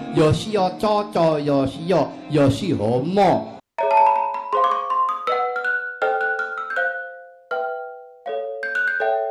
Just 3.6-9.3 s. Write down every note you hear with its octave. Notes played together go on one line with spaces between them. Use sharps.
G#4 C#5 E5 A#5
A5
A#5
B5
A#5
B5
G#4 C5 F5 C6
D6
C#6
C6
D#6
B4 D#5 F#5 E6
F6
F#6
A4 C5 D#5 G5 F6
F#6
F6
E6
G6
C5 F5 F#6
B4 E5 G5 F6
A4 C#5 F5
G6
F#6
G6
A4 C#5 E5 G5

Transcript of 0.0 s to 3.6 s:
Ya Siyaca Caya Siya ya Sihama